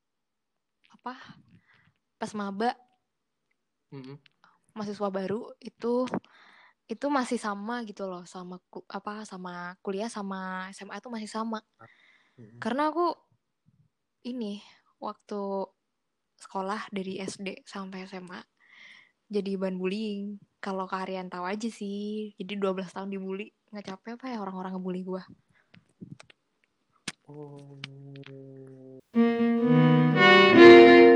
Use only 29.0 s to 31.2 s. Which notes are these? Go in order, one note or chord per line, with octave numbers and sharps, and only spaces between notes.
A#3
D#3 B3
G3 F#4
C4 F4 A#4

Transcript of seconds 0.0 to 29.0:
apa? Pas maba, Mm-mm. mahasiswa baru itu itu masih sama gitu loh sama ku- apa sama kuliah sama SMA tuh masih sama. Mm-mm. Karena aku ini waktu sekolah dari SD sampai SMA jadi bahan bullying. Kalau kalian tahu aja sih, jadi 12 tahun dibully. Nggak capek apa ya orang-orang ngebully gua. Oh